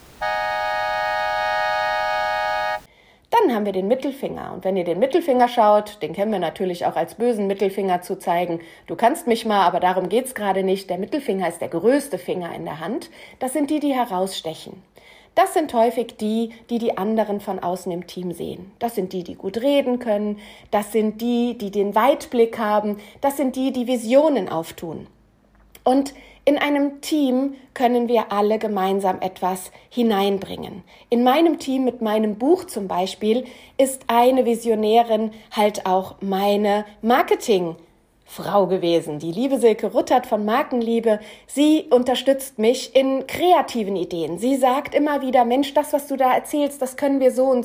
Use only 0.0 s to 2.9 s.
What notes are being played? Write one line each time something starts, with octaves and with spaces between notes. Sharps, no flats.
D#5 F#5 G#5 A#5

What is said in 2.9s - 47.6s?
Dann haben wir den Mittelfinger. Und wenn ihr den Mittelfinger schaut, den kennen wir natürlich auch als bösen Mittelfinger zu zeigen. Du kannst mich mal, aber darum geht's gerade nicht. Der Mittelfinger ist der größte Finger in der Hand. Das sind die, die herausstechen. Das sind häufig die, die die anderen von außen im Team sehen. Das sind die, die gut reden können. Das sind die, die den Weitblick haben. Das sind die, die Visionen auftun. Und in einem Team können wir alle gemeinsam etwas hineinbringen. In meinem Team mit meinem Buch zum Beispiel ist eine Visionärin halt auch meine Marketing Frau gewesen. Die liebe Silke Ruttert von Markenliebe, sie unterstützt mich in kreativen Ideen. Sie sagt immer wieder, Mensch, das, was du da erzählst, das können wir so und